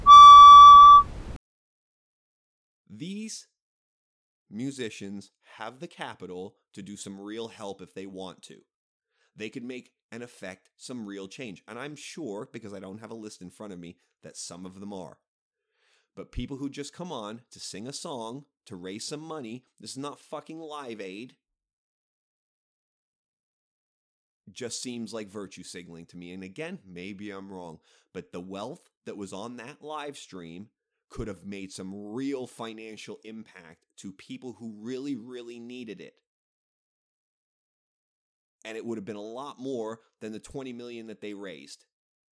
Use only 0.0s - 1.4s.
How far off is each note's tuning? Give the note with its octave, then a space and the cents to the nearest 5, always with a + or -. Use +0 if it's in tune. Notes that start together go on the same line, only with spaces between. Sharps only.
D6 -30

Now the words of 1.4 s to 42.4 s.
These musicians have the capital to do some real help if they want to they could make and affect some real change. And I'm sure, because I don't have a list in front of me, that some of them are. But people who just come on to sing a song, to raise some money, this is not fucking Live Aid. just seems like virtue signaling to me. And again, maybe I'm wrong, but the wealth that was on that live stream could have made some real financial impact to people who really, really needed it. And it would have been a lot more than the 20 million that they raised